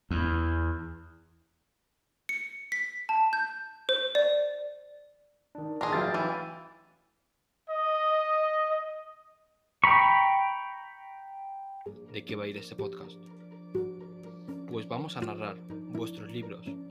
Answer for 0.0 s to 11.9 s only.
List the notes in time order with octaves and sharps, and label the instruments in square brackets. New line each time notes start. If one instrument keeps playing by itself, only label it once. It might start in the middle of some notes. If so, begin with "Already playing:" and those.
[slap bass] E2
[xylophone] C#7
B6
A5
G6
C5
D5
[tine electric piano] D#3 D4
[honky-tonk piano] A#2 [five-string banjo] D4 G#4 [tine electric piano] A#5 C6
[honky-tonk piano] A1 F#3 A6 [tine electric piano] E5 F5 G5
[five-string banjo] E3
[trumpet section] D#5
[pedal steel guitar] G5 A#5 B5 C#6